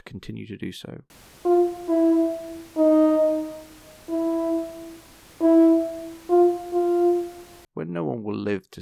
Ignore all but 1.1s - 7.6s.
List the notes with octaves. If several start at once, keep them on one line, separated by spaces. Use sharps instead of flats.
F4
E4
D#4
E4
E4
F4
F4